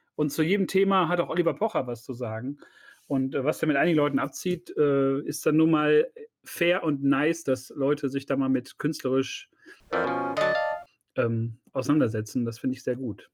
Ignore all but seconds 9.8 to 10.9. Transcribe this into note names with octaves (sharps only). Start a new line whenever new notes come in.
F2 E3 A#4 C5 D5
B2 F3 C#4
D3 F#3 D5 D#5 A5
F5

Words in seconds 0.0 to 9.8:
und zu jedem Thema hat auch Oliver Pocher was zu sagen. Und äh, was der mit einigen Leuten abzieht, äh, ist dann nun mal fair und nice, dass Leute sich da mal mit künstlerisch